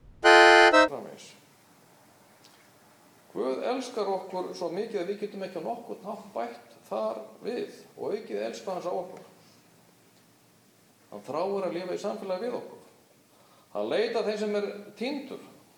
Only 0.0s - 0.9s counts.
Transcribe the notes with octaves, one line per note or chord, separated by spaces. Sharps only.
F4 A4 D#5 G5 C6 F#6
D#4 C5 E5 E6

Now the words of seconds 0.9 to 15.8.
framvegis. Guð elskar okkur svo mikið að við getum ekki á nokkur nátt bætt þar við og aukið elska hans á okkur. Hann þráir að lifa í samfélagi við okkur. Hann leita þeim sem er týndur.